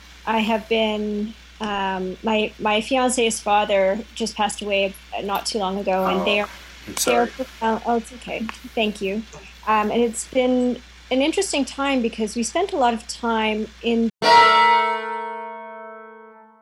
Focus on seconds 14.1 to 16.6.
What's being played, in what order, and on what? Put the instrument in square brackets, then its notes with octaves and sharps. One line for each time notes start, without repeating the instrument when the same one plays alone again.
[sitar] A3 A#4 E5